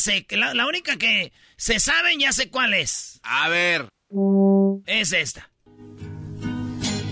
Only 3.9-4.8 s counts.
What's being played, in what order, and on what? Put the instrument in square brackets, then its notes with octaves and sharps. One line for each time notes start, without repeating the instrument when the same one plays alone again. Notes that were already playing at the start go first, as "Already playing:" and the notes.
[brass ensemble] G3